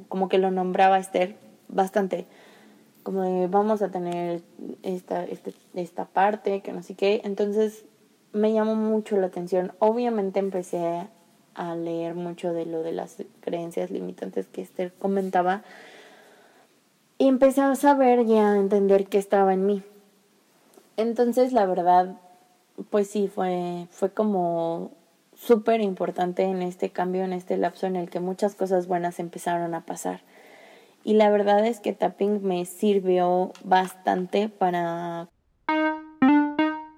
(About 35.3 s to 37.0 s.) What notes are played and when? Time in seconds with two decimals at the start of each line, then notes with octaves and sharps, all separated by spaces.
35.69 D#4
36.22 C4
36.28 D4
36.59 D#4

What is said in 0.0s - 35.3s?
como que lo nombraba Esther bastante, como de vamos a tener esta, este, esta parte, que no sé qué, entonces me llamó mucho la atención, obviamente empecé a leer mucho de lo de las creencias limitantes que Esther comentaba y empecé a saber y a entender que estaba en mí. Entonces, la verdad, pues sí, fue, fue como súper importante en este cambio, en este lapso en el que muchas cosas buenas empezaron a pasar. Y la verdad es que tapping me sirvió bastante para